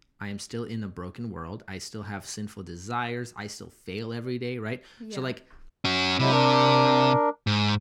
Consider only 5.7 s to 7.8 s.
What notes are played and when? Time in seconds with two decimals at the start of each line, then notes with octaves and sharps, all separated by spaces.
5.85 C#4 F#4
6.19 C3 F#3 G#3 E4
6.32 D4 A#4
7.47 G#2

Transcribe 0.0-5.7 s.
I am still in a broken world. I still have sinful desires. I still fail every day, right? Yeah. So like